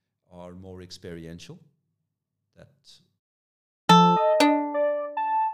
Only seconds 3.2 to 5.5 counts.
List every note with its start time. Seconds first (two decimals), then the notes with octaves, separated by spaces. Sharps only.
3.89 F3 A4
4.16 D#5
4.40 D4
4.74 D5
5.17 A5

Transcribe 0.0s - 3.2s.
are more experiential? that